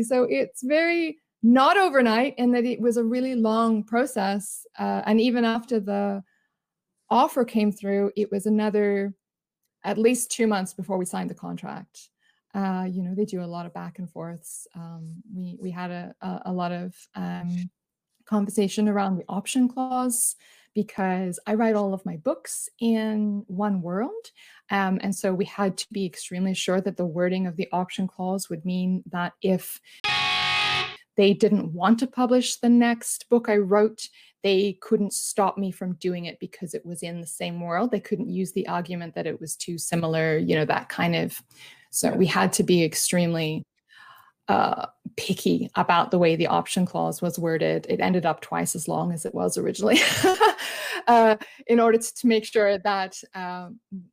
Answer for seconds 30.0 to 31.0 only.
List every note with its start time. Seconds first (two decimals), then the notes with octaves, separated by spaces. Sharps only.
30.05 F#4 G#4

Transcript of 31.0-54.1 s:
they didn't want to publish the next book I wrote, they couldn't stop me from doing it because it was in the same world. They couldn't use the argument that it was too similar, you know, that kind of. So we had to be extremely uh, picky about the way the option clause was worded. It ended up twice as long as it was originally, uh, in order to, to, make sure that um,